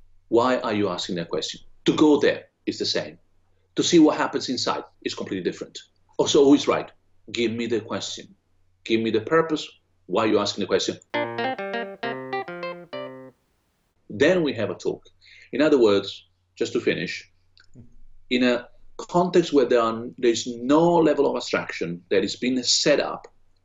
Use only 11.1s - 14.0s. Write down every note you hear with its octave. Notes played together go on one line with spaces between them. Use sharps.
A#2 D4
A#3
C4
G3
A#3
C3 A#3
G4
F3
C5
C3 D5